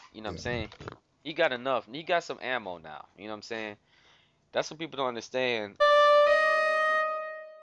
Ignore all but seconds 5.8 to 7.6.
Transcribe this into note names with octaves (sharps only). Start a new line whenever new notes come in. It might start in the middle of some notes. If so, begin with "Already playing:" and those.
Already playing: D5
D#5